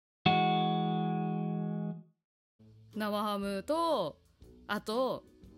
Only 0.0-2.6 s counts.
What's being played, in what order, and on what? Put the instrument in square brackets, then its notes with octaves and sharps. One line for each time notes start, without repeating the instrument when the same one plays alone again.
[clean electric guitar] E3 G#3 F#4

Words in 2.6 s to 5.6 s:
生ハムとあと